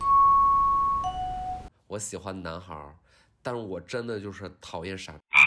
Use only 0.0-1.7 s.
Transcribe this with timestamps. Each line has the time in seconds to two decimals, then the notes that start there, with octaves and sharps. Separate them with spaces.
0.01 C#6
1.04 F#5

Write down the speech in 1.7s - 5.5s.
我喜欢男孩，但是我真的就是讨厌傻。